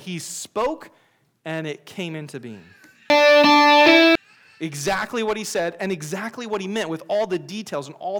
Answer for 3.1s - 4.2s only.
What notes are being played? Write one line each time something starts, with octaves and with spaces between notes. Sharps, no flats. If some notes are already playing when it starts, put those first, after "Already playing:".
Already playing: D4
D4
E4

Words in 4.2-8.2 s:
exactly what he said and exactly what he meant with all the details and all